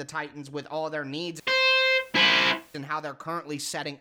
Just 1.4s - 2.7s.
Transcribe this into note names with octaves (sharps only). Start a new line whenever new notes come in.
C5
E4 C5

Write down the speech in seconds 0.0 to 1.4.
Titans with all their needs